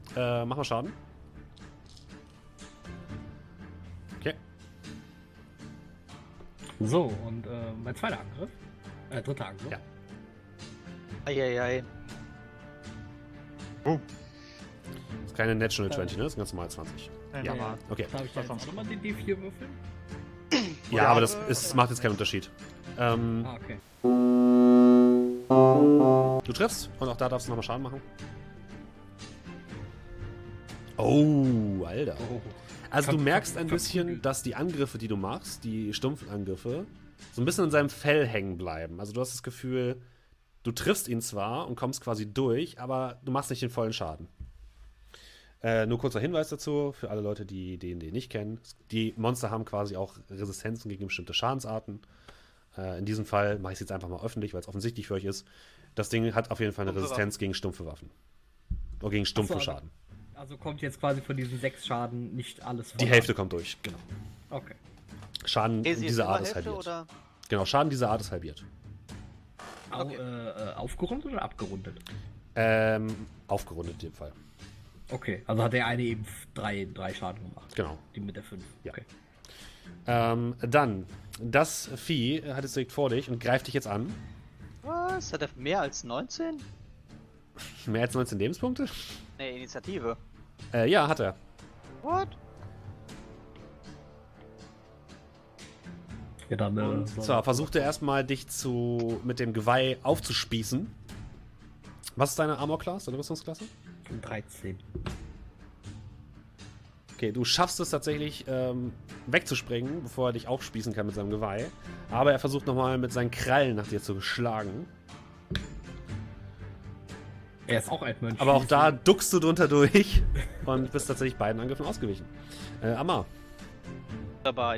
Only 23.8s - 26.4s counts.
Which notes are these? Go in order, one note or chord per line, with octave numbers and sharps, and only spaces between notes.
B2
C3
D3
C3
C3